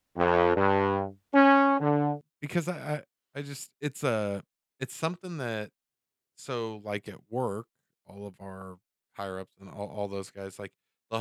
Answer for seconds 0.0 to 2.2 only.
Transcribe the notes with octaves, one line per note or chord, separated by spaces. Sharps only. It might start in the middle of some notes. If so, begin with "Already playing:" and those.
F2
G2
C#4
D3